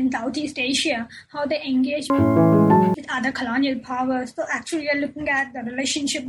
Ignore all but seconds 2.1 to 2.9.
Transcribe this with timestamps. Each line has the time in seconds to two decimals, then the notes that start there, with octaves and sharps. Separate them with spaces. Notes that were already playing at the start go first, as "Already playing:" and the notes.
Already playing: C#4 C6
2.18 A2
2.36 E3
2.52 G#3
2.70 F#3 A5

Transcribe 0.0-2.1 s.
in Southeast Asia, how they engage